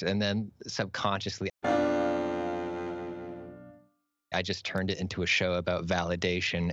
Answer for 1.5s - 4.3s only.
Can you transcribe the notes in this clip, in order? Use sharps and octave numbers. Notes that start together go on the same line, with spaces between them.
B1 F2 B2 D4 D5 F5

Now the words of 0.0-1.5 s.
and then subconsciously